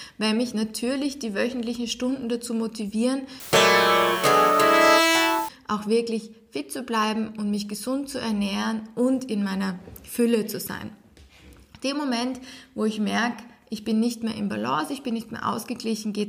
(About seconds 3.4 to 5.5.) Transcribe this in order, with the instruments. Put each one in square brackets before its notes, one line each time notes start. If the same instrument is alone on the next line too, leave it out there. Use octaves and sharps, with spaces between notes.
[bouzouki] A#2 E4 [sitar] F#3 A3 [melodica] G#3 D5
[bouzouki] E3 B3 G#4 [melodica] D4 A4 D#5
[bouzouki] G#3 [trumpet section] E4
[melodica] F#4 F#5 [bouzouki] A5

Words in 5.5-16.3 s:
auch wirklich fit zu bleiben und mich gesund zu ernähren und in meiner Fülle zu sein. Dem Moment, wo ich merke, ich bin nicht mehr im Balance, ich bin nicht mehr ausgeglichen, geht